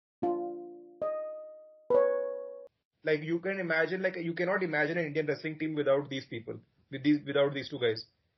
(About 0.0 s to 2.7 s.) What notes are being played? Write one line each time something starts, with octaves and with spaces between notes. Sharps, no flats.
D4 F4
D#5
B4 C#5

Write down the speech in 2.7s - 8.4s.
like you can imagine like you cannot imagine an Indian wrestling team without these people with these without these two guys.